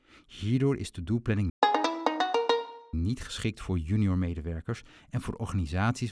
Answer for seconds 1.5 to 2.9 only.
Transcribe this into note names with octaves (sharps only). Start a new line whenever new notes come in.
G#4
D#4
E4
D#4
F#4
A#4
A#4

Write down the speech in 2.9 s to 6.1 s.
niet geschikt voor junior medewerkers en voor organisaties